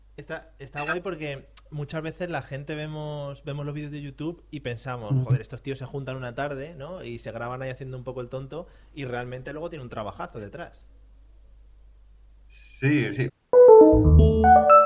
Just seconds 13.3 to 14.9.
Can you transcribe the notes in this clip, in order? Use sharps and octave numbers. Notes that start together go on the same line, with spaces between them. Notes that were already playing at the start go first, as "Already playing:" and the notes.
B4
A4
D#4
A1
D#2
A3
F#5
D5
E6